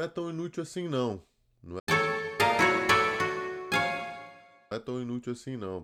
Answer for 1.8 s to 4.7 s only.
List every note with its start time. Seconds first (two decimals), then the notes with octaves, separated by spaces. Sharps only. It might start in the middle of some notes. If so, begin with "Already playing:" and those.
1.88 A4 C#5 G5 A5
2.40 A#2 A#4 D#5 F5 A5
2.59 E4 F#4 C#5
2.89 A4 B4 C#5 D5 E5 G5
3.20 F#4
3.72 C#5 F5 G#5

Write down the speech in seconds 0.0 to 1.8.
é tão inútil assim não. Não